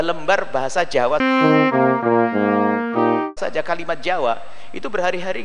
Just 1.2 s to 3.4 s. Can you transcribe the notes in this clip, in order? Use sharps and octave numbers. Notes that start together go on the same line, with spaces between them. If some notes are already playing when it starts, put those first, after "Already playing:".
Already playing: C4
D#3
C3 A#3
A#2 A#3
G#2
A#2 D#4 G4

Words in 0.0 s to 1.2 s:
lembar bahasa Jawa